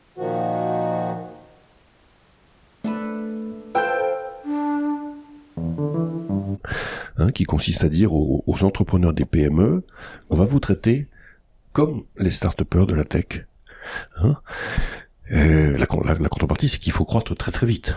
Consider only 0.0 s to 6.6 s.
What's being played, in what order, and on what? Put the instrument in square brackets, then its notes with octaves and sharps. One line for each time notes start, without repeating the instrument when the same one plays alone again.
[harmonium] A#2 D#3 F3 F#4
[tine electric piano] A3 [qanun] D4 A4 B4
[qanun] F4 C5 A5 [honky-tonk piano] A4 G5 E6 [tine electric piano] B4 G6
[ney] D4
[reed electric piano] E2
D3
E3
G2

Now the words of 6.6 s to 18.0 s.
Hein, qui consiste à dire aux, aux entrepreneurs des PME, on va vous traiter comme les start de la tech. Hein Euh, la, la- la contrepartie, c'est qu'il faut croître très très vite.